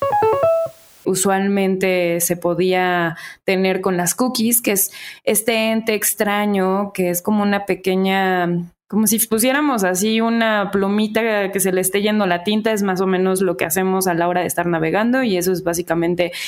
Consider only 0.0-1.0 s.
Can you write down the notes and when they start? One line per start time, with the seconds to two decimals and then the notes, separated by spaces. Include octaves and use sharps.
0.02 C#5
0.12 G#5
0.22 A4
0.33 C#5
0.43 E5